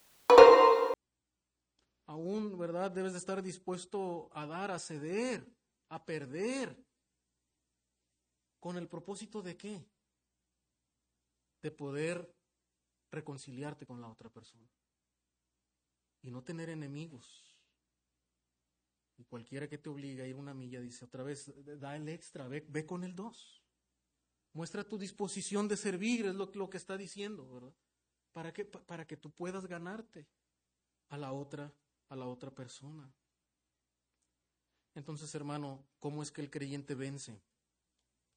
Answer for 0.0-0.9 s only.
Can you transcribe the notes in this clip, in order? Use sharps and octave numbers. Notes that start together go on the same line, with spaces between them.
B4
A#4 C5